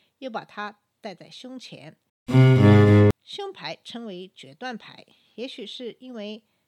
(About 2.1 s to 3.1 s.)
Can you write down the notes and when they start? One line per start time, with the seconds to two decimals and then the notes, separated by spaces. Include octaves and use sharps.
2.30 C3
2.60 G#2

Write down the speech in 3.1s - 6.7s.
胸牌称为决断牌，也许是因为